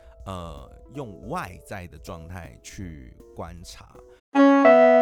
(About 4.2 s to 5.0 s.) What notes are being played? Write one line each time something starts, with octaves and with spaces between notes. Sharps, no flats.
C#4
B3 E5